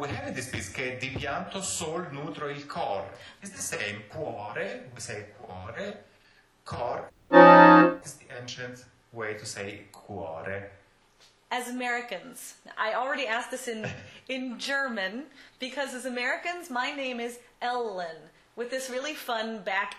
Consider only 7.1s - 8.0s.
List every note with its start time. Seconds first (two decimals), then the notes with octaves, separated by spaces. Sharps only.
7.33 F3 C#4 D#4 A5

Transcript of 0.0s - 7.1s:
we have this piece che di pianto sol nutro il cor. It's the same. Cuore, we say cuore. Cor